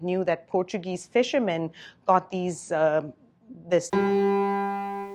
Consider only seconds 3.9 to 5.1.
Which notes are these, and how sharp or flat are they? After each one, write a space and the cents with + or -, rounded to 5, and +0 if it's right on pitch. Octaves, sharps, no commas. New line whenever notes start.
G3 +25